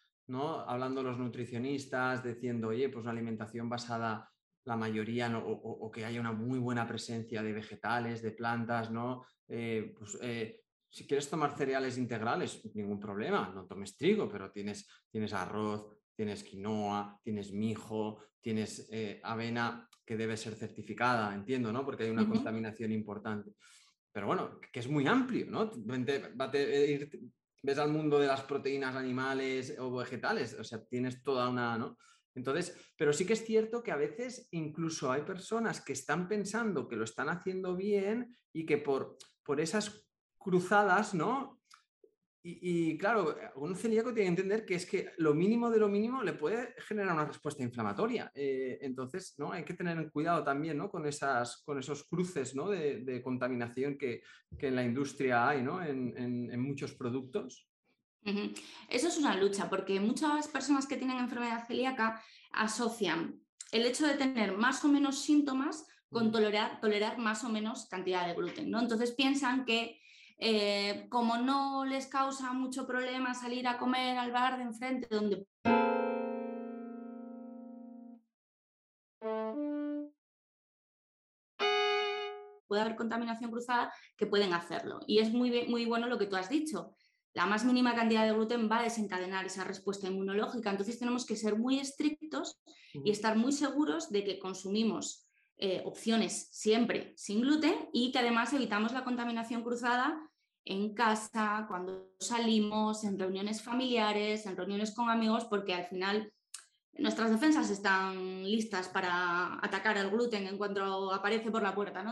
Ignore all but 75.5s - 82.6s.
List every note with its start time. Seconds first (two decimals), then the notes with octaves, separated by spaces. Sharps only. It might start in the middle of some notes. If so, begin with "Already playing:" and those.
75.65 A#3 C4 G#4 A4 B4
79.21 A3
79.54 D4
81.60 G#4 F#5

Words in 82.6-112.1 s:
puede haber contaminación cruzada, que pueden hacerlo. Y es muy, muy bueno lo que tú has dicho la más mínima cantidad de gluten va a desencadenar esa respuesta inmunológica. Entonces tenemos que ser muy estrictos y estar muy seguros de que consumimos eh, opciones siempre sin gluten y que además evitamos la contaminación cruzada en casa, cuando salimos, en reuniones familiares, en reuniones con amigos, porque al final nuestras defensas están listas para atacar al gluten en cuanto aparece por la puerta, ¿no?